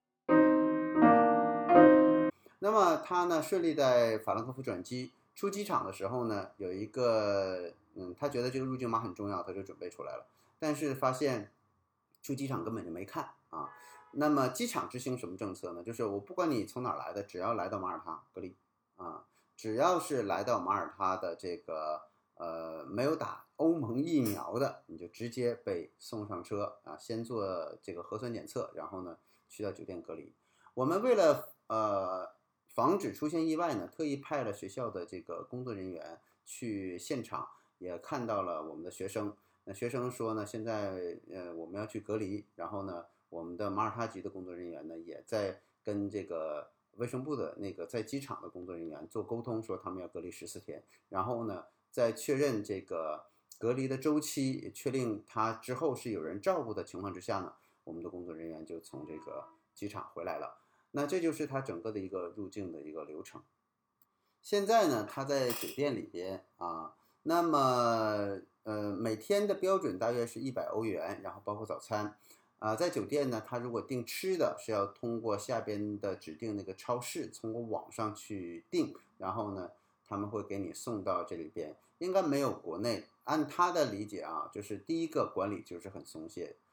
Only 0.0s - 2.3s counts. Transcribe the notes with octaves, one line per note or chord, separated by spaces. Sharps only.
C4 D#4
D#4
A#3 D4
F4
C4 D#4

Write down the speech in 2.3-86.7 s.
那么他呢，顺利在法兰克福转机，出机场的时候呢，有一个，嗯，他觉得这个入境码很重要，他就准备出来了。但是发现出机场根本就没看啊。那么机场执行什么政策呢？就是我不管你从哪儿来的，只要来到马耳他隔离啊，只要是来到马耳他的这个。呃，没有打欧盟疫苗的，你就直接被送上车啊，先做这个核酸检测，然后呢，去到酒店隔离。我们为了呃防止出现意外呢，特意派了学校的这个工作人员去现场，也看到了我们的学生。那学生说呢，现在呃我们要去隔离，然后呢，我们的马耳他局的工作人员呢，也在跟这个卫生部的那个在机场的工作人员做沟通，说他们要隔离十四天，然后呢。在确认这个隔离的周期，确定他之后是有人照顾的情况之下呢，我们的工作人员就从这个机场回来了。那这就是他整个的一个入境的一个流程。现在呢，他在酒店里边啊，那么呃每天的标准大约是一百欧元，然后包括早餐。啊，在酒店呢，他如果订吃的是要通过下边的指定那个超市，通过网上去订，然后呢，他们会给你送到这里边。应该没有国内。按他的理解啊，就是第一个管理就是很松懈，